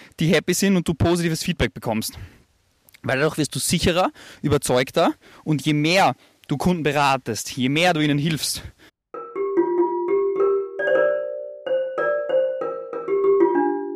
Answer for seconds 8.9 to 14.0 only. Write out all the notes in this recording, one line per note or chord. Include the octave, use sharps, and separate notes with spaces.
A#4
G4
F4
F4
G4
G4
A#4
D5
C5
A#4 D5
C5
A#4 D5
C5
A#4
A#4
G4
G4
F4
D4